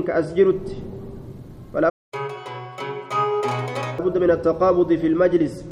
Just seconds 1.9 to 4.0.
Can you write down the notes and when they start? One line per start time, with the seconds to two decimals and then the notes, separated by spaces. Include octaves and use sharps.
2.13 C#3 F#3 G#4
2.29 F#4
2.46 B2 F#3
2.78 C#3 F#3
3.11 C#3 G#3 G#4
3.43 B2 G#4
3.48 G#3 F#4
3.59 D#4
3.68 B3
3.75 B2 F#3 C#4
3.83 D#4